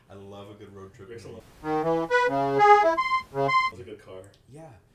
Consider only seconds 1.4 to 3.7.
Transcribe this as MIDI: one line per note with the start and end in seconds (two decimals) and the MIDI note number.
1.63 1.82 51
1.82 2.04 52
2.10 2.27 71
2.28 2.58 49
2.58 2.83 68
2.83 2.94 64
2.98 3.20 84
3.34 3.47 49
3.48 3.67 84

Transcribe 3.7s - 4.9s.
loves a good car. Yeah.